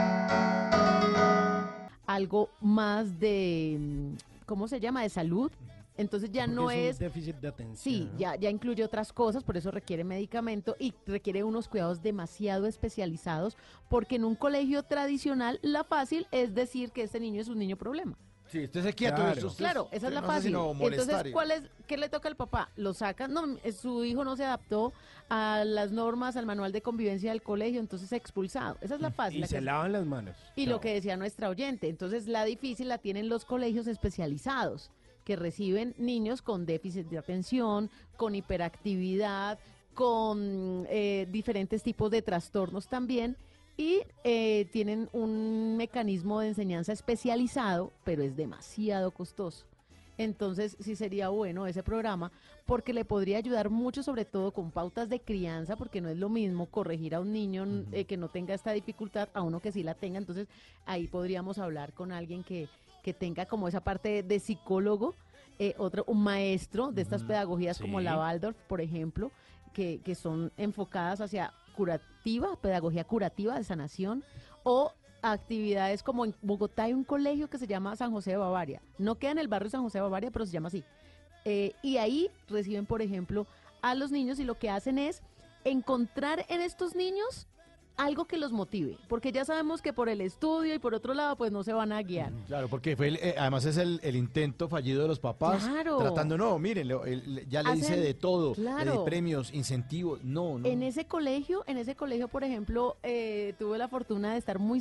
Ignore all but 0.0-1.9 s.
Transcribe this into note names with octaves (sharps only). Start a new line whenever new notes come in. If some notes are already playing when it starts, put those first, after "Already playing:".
Already playing: A2 F#3 E4
A2 F#3 C#4
F#2 E3 G#3 B3 E4
F#4
G#4
F#2 E3 G#3 B3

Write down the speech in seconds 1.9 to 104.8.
algo más de, mm, ¿cómo se llama? De salud. Entonces ya Porque no un es... déficit de atención. Sí, ya, ya incluye otras cosas, por eso requiere medicamento y requiere unos cuidados demasiado especializados, porque en un colegio tradicional la fácil es decir que este niño es un niño problema. Sí, usted se quieto. Claro, esto claro, esa es la no fácil. Entonces. ¿cuál es, ¿qué le toca al papá? Lo saca, no, eh, su hijo no se adaptó a las normas, al manual de convivencia del colegio, entonces expulsado. Esa es la fácil. Y la se lavan las manos. y Chao. lo que decía nuestra oyente, entonces la difícil la tienen los colegios especializados, que reciben niños con déficit de atención, con hiperactividad, con eh, diferentes tipos de trastornos también, y eh, tienen un mecanismo de enseñanza especializado, pero es demasiado costoso. Entonces sí sería bueno ese programa porque le podría ayudar mucho, sobre todo con pautas de crianza, porque no es lo mismo corregir a un niño eh, que no tenga esta dificultad a uno que sí la tenga. Entonces ahí podríamos hablar con alguien que, que tenga como esa parte de psicólogo, eh, otro, un maestro de estas pedagogías como la Waldorf, por ejemplo, que, que son enfocadas hacia curativa, pedagogía curativa de sanación, o actividades como en Bogotá hay un colegio que se llama San José de Bavaria. No queda en el barrio San José de Bavaria, pero se llama así. Eh, y ahí reciben, por ejemplo, a los niños y lo que hacen es encontrar en estos niños algo que los motive, porque ya sabemos que por el estudio y por otro lado, pues no se van a guiar. Claro, porque fue el- eh, además es el, el intento fallido de los papás. Claro. Tratando, no, miren, el- ya le Hacen- dice de todo. claro. Le di premios, incentivos. No, no. En ese colegio, en ese colegio, por ejemplo, eh, tuve la fortuna de estar muy